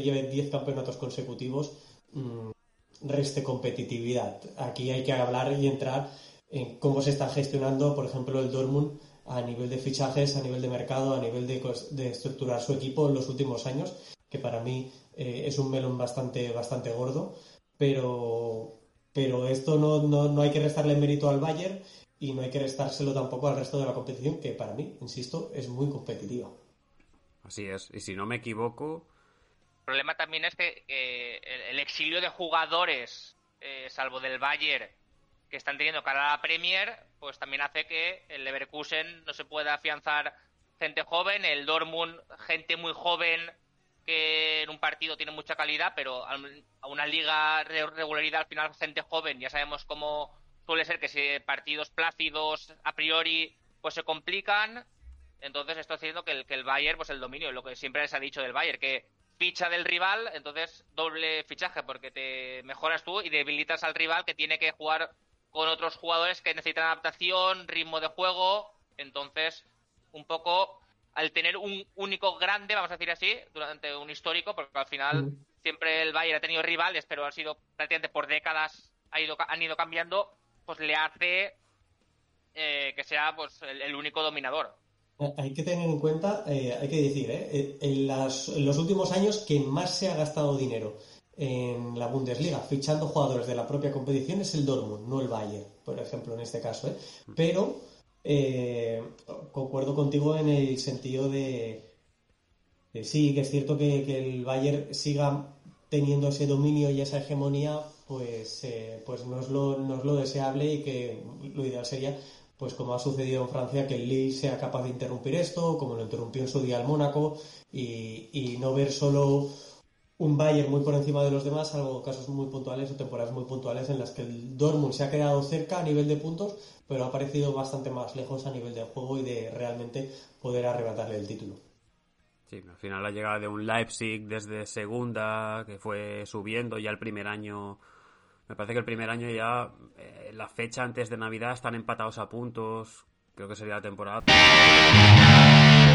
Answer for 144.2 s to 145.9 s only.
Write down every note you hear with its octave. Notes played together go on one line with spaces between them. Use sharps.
D#4 G4
G#2
D2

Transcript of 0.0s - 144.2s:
lleve 10 campeonatos consecutivos mmm, reste competitividad. Aquí hay que hablar y entrar en cómo se está gestionando, por ejemplo, el Dortmund a nivel de fichajes, a nivel de mercado, a nivel de, de estructurar su equipo en los últimos años, que para mí eh, es un melón bastante, bastante gordo, pero, pero esto no, no, no hay que restarle mérito al Bayern y no hay que restárselo tampoco al resto de la competición, que para mí, insisto, es muy competitiva. Así es, y si no me equivoco... Problema también es que el exilio de jugadores, eh, salvo del Bayern, que están teniendo cara a la Premier, pues también hace que el Leverkusen no se pueda afianzar gente joven, el Dortmund, gente muy joven que en un partido tiene mucha calidad, pero a una liga de regularidad al final gente joven, ya sabemos cómo suele ser que si partidos plácidos a priori pues se complican, entonces esto haciendo que el, que el Bayern, pues el dominio, lo que siempre les ha dicho del Bayern, que ficha del rival, entonces doble fichaje porque te mejoras tú y debilitas al rival que tiene que jugar con otros jugadores que necesitan adaptación, ritmo de juego, entonces un poco al tener un único grande, vamos a decir así, durante un histórico, porque al final siempre el Bayern ha tenido rivales, pero han sido prácticamente por décadas ha ido, han ido cambiando, pues le hace eh, que sea pues el, único dominador. Eh, hay que tener en cuenta, eh, hay que decir, en, los últimos años quien más se ha gastado dinero en la Bundesliga, fichando jugadores de la propia competición, es el Dortmund, no el Bayern, por ejemplo, en este caso. Pero eh, concuerdo contigo en el sentido de, sí, que es cierto que, el Bayern siga teniendo ese dominio y esa hegemonía, pues, eh, pues no, es lo, no es lo deseable y que lo ideal sería, pues como ha sucedido en Francia, que el Lille sea capaz de interrumpir esto, como lo interrumpió en su día el Mónaco, y, no ver solo un Bayern muy por encima de los demás, salvo casos muy puntuales o temporadas muy puntuales en las que el Dortmund se ha quedado cerca a nivel de puntos, pero ha parecido bastante más lejos a nivel de juego y de realmente poder arrebatarle el título. Sí, al final la llegada de un Leipzig desde segunda, que fue subiendo ya el primer año, me parece que el primer año ya, eh, la fecha antes de Navidad están empatados a puntos, creo que sería la temporada